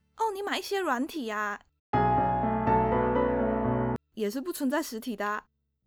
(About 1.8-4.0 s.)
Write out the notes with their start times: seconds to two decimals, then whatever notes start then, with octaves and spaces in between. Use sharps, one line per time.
1.93 B1 G#4 G#5
2.18 B1
2.43 A3
2.67 B1 A4 A5
2.92 B2 B4 B5
3.15 C#4 B4 B5
3.40 A3
3.64 B2